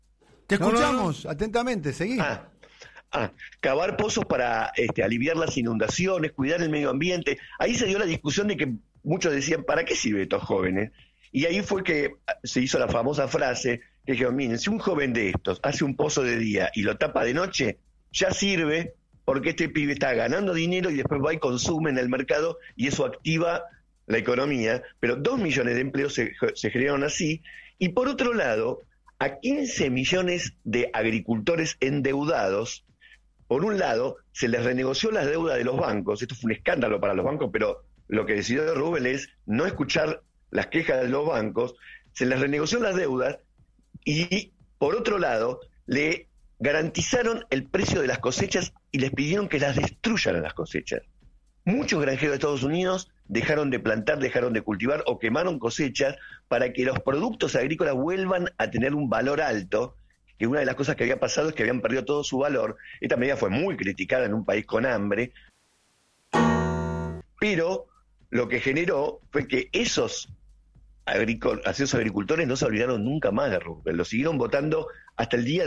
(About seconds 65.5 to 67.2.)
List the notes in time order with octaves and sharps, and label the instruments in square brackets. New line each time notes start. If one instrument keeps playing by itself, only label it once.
[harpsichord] E2 [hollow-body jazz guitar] A#3 F#4 G#5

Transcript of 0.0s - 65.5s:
Te escuchamos atentamente, seguí. Ah, ah, cavar pozos para este, aliviar las inundaciones, cuidar el medio ambiente. Ahí se dio la discusión de que muchos decían, ¿para qué sirve estos jóvenes? Y ahí fue que se hizo la famosa frase que dijeron, miren, si un joven de estos hace un pozo de día y lo tapa de noche, ya sirve porque este pibe está ganando dinero y después va y consume en el mercado y eso activa la economía, pero dos millones de empleos se, se generaron así, y por otro lado, a 15 millones de agricultores endeudados, por un lado, se les renegoció la deuda de los bancos, esto fue un escándalo para los bancos, pero lo que decidió Rubel es no escuchar las quejas de los bancos, se les renegoció las deudas y, por otro lado, le garantizaron el precio de las cosechas y les pidieron que las destruyan a las cosechas. Muchos granjeros de Estados Unidos dejaron de plantar, dejaron de cultivar o quemaron cosechas para que los productos agrícolas vuelvan a tener un valor alto, que una de las cosas que había pasado es que habían perdido todo su valor. Esta medida fue muy criticada en un país con hambre,